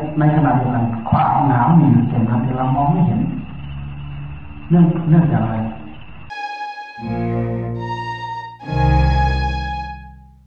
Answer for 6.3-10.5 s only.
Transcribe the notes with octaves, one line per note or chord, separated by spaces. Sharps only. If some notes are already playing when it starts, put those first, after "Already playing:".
Already playing: G#5
A#1 A#2 F3
A#5
C2 C3 D#3 G#5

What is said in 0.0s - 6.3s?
ในขณะเดียวกันความหนาวมีอยู่เต็มนั้นแต่เรามองไม่เห็นเนื่องเนื่องจากอะไร